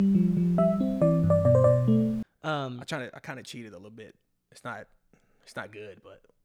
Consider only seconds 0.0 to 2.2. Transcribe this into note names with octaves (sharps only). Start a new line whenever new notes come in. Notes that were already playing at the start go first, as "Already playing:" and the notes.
Already playing: G3
F3
F3
G3 E5
C4
E3 D5
G2
D5
B2 D5
C5
B2 D5
A3